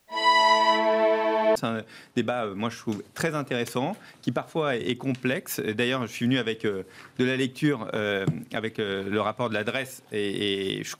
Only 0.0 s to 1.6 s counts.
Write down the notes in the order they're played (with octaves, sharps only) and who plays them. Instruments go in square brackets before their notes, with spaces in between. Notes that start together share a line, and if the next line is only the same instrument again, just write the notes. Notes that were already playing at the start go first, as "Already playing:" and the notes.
[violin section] A3 E4 A4 B5